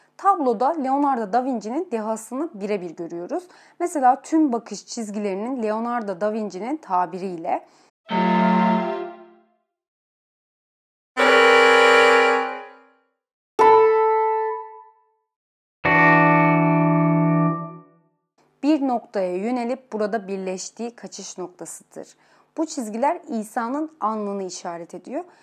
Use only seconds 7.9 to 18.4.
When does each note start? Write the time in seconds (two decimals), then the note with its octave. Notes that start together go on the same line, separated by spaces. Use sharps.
8.11 F#3 A3 F4 G4 D#5 E5
11.18 C4 G#4 A#4 B4 C#5 D5
13.59 A4 B5
15.85 E3 D4 F#4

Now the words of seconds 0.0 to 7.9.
tabloda Leonardo da Vinci'nin dehasını birebir görüyoruz. Mesela tüm bakış çizgilerinin Leonardo da Vinci'nin tabiriyle